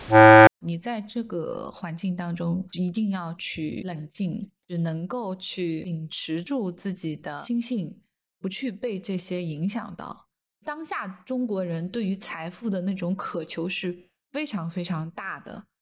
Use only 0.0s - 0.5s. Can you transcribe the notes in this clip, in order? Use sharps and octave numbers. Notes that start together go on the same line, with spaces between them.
A2